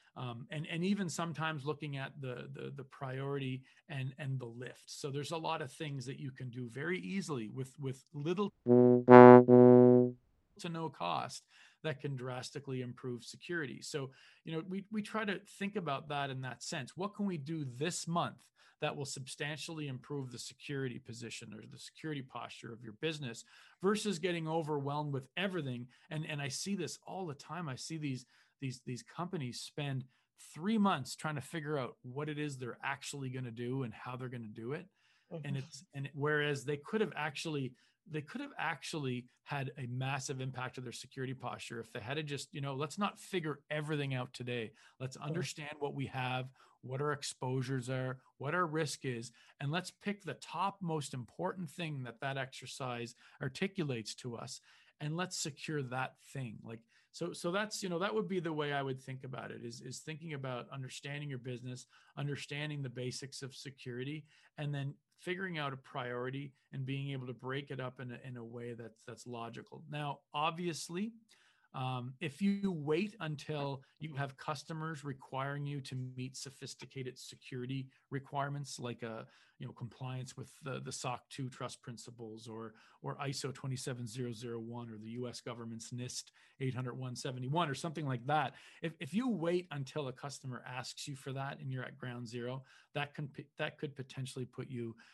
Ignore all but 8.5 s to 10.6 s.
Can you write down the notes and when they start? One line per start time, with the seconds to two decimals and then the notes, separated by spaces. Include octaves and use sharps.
8.67 B2
9.09 B2
9.49 B2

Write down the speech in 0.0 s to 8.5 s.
um, and and even sometimes looking at the, the the priority and and the lift. So there's a lot of things that you can do very easily with with little